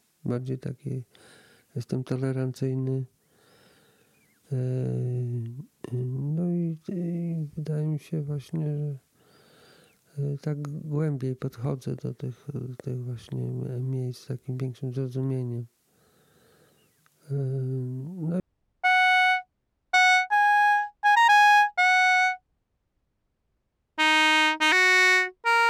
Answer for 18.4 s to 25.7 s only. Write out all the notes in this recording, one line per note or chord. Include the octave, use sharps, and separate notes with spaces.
F#5
F#5
G#5
G#5
A#5
G#5
F#5
D#4
D#4
F#4
A#4